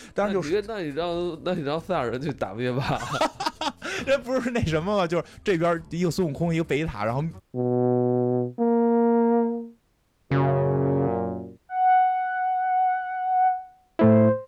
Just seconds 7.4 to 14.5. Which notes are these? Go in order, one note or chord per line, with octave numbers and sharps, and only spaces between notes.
B2
A#3
F#2 A#2 C#3
F#5
A2 A3 E4 C5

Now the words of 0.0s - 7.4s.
但是就是，那你让那你让赛亚人去打灭霸？这不是那什么吗？就是这边一个孙悟空，一个贝塔，然后